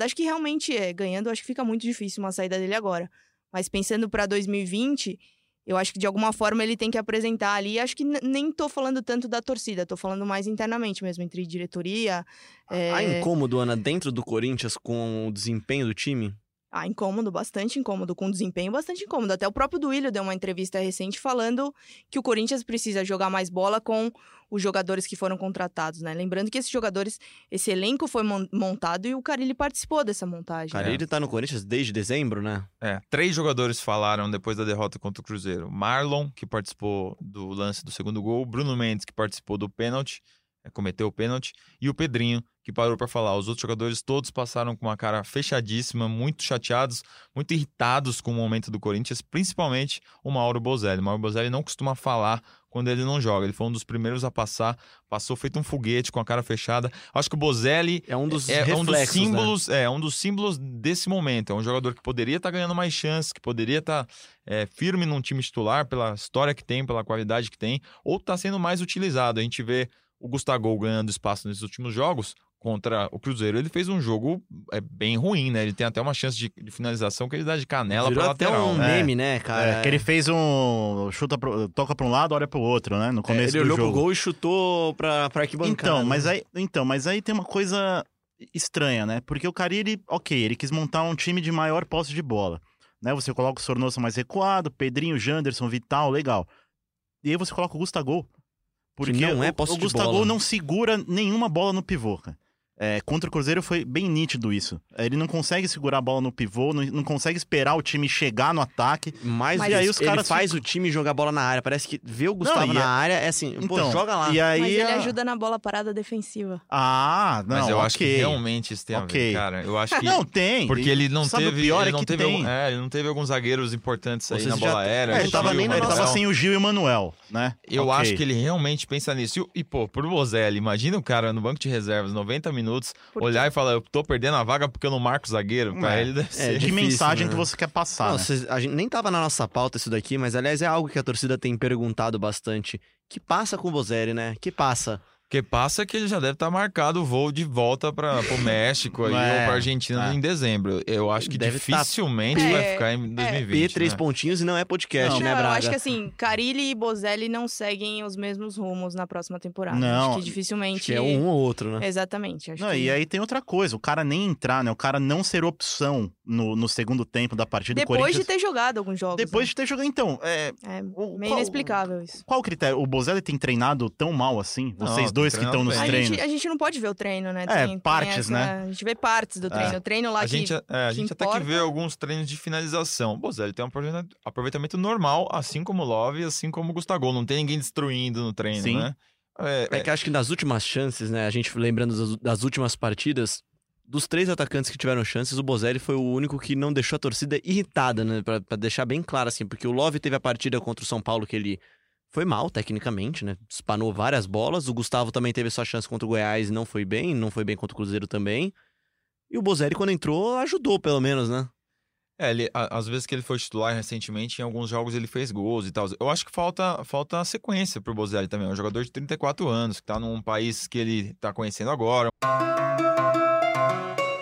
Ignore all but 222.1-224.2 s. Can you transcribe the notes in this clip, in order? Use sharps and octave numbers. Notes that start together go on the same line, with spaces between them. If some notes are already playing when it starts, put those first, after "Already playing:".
C3
E4
C#3
E4
C3
E4
F5
C3
F#3
C#5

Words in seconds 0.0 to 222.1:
Acho que realmente é, ganhando, acho que fica muito difícil uma saída dele agora. Mas pensando pra 2020, eu acho que de alguma forma ele tem que apresentar ali. Acho que nem tô falando tanto da torcida, tô falando mais internamente mesmo, entre diretoria. é, Há incômodo, Ana, dentro do Corinthians com o desempenho do time? Ah, incômodo, bastante incômodo, com desempenho bastante incômodo. Até o próprio Duílio deu uma entrevista recente falando que o Corinthians precisa jogar mais bola com os jogadores que foram contratados, né? Lembrando que esses jogadores, esse elenco foi mon- montado e o Carilli participou dessa montagem. Cara, ele tá no Corinthians desde dezembro, né? É, três jogadores falaram depois da derrota contra o Cruzeiro. Marlon, que participou do lance do segundo gol, Bruno Mendes, que participou do pênalti, cometeu o pênalti, e o Pedrinho, que parou para falar. Os outros jogadores todos passaram com uma cara fechadíssima, muito chateados, muito irritados com o momento do Corinthians, principalmente o Mauro Bozelli. O Mauro Bozelli não costuma falar quando ele não joga. Ele foi um dos primeiros a passar, passou feito um foguete com a cara fechada. Acho que o Bozelli É um dos é reflexos, um dos né? símbolos, é um dos símbolos desse momento. É um jogador que poderia estar ganhando mais chances, que poderia estar é, firme num time titular pela história que tem, pela qualidade que tem, ou está sendo mais utilizado. A gente vê o Gustavo ganhando espaço nesses últimos jogos contra o Cruzeiro. Ele fez um jogo é, bem ruim, né? Ele tem até uma chance de, de finalização que ele dá de canela Virou para até lateral. um né? meme, né, cara? É, que ele fez um. chuta pro- toca pra um lado, olha pro outro, né? No É, começo ele do olhou jogo. pro gol e chutou pra, pra arquibancada. Então, mas né? aí, então, mas aí tem uma coisa estranha, né? Porque o Cariri, ok, ele quis montar um time de maior posse de bola. Né? Você coloca o Sornosa mais recuado, Pedrinho, Janderson, Vital, legal. E aí você coloca o Gustavo. Porque não é o, posse o Gustavo não segura nenhuma bola no pivô, cara. É, contra o Cruzeiro foi bem nítido isso. É, Ele não consegue segurar a bola no pivô, não, não consegue esperar o time chegar no ataque. Mas, Mas e aí aí os caras faz o time jogar bola na área. Parece que vê o Gustavo Não, na é- área, é assim, pô, Então, joga lá. E aí, Mas ele a- ajuda na bola parada defensiva. Ah, não, Mas eu ok. acho que realmente isso tem a ver, cara. Eu acho que Não, tem. Porque ele não Sabe o teve. pior ele é não que teve tem. algum- é, ele não teve alguns zagueiros importantes aí Vocês na já- bola aérea. É, a ele tava, nem o na ele tava Manuel. sem o Gil e o Manuel, né? Eu Ok. acho que ele realmente pensa nisso. E, e, pô, pro Bozelli, imagina o cara no banco de reservas, 90 minutos, Por quê? olhar e falar, eu tô perdendo a vaga porque eu não marco zagueiro. Pra É. ele deve É, ser. Que difícil, mensagem né? que você quer passar, Não, né? vocês- a gente nem tava na nossa pauta isso daqui, mas aliás é algo que a torcida tem perguntado bastante. Que passa com o Bozelli, né? Que passa? Porque passa que ele já deve estar marcado o voo de volta para o México aí, É, ou pra Argentina é. em dezembro. Eu acho que Deve tá dificilmente P- vai ficar em 2020. P, três né? pontinhos e não é podcast, Não, né, não, Braga? eu acho que assim, Carilli e Bozelli não seguem os mesmos rumos na próxima temporada. Não. Acho que dificilmente. Acho que é um ou outro, né? Exatamente. Acho Não, que... e aí tem outra coisa, o cara nem entrar, né? O cara não ser opção no, no segundo tempo da partida do Depois Corinthians. de ter jogado alguns jogos. Depois de ter jogado. Então, é, né? É meio qual- inexplicável isso. qual o critério? O Bozelli tem treinado tão mal assim? Não, Vocês tem dois que estão nos bem. A treinos. gente, a gente não pode ver o treino, né? É, partes, essa- né? A gente vê partes do treino. O treino lá A que... gente, é, a que gente até importa. que vê alguns treinos de finalização. O Bozelli tem um aproveita- aproveitamento normal, assim como o Love, assim como o Gustavo. Não tem ninguém destruindo no treino, Sim. né? É, É que acho que nas últimas chances, né? A gente lembrando das, das últimas partidas, dos três atacantes que tiveram chances, o Bozelli foi o único que não deixou a torcida irritada, né? Pra, pra deixar bem claro, assim, porque o Love teve a partida contra o São Paulo que ele foi mal, tecnicamente, né? Espanou várias bolas. O Gustavo também teve sua chance contra o Goiás e não foi bem, não foi bem contra o Cruzeiro também. E o Bozelli, quando entrou, ajudou, pelo menos, né? É, ele, a- às vezes que ele foi titular recentemente, em alguns jogos ele fez gols e tal. Eu acho que falta, falta sequência pro Bozelli também. É um jogador de 34 anos, que tá num país que ele tá conhecendo agora,